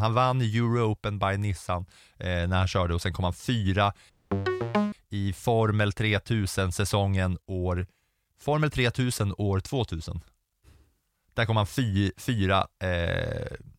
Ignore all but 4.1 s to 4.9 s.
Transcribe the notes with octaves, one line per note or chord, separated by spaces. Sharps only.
G2
F#4
A#2
G#3